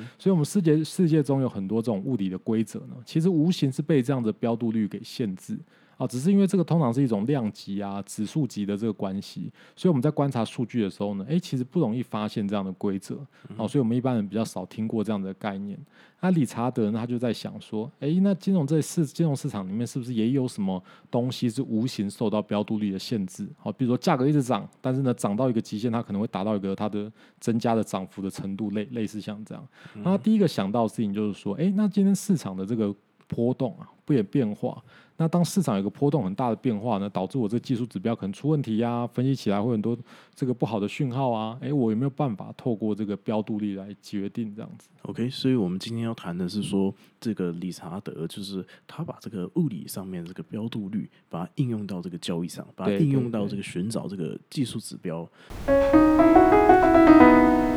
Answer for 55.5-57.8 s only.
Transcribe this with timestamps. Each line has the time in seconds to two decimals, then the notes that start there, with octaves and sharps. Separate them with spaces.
55.68 C#4
55.93 D#4
56.19 E4
56.35 F#4
56.52 G#4
56.69 F#4
56.83 E4
56.94 E4
57.07 D#4
57.20 B3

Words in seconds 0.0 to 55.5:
所以，我们世界世界中有很多这种物理的规则呢，其实无形是被这样的标度率给限制。啊，只是因为这个通常是一种量级啊、指数级的这个关系，所以我们在观察数据的时候呢，诶，其实不容易发现这样的规则。哦，所以我们一般人比较少听过这样的概念。那理查德呢，他就在想说，诶，那金融这市金融市场里面是不是也有什么东西是无形受到标度率的限制？好，比如说价格一直涨，但是呢涨到一个极限，它可能会达到一个它的增加的涨幅的程度，类类似像这样。那他第一个想到的事情就是说，诶，那今天市场的这个波动啊，不也变化？那当市场有个波动很大的变化呢，导致我这个技术指标可能出问题呀、分析起来会很多 这个不好的讯号啊，诶，我有没有办法透过这个标度率来决定这样子？OK，所以我们今天要谈的是说，这个理查德就是他把这个物理上面这个标度率，把它应用到这个交易上，把它应用到这个寻找这个技术指标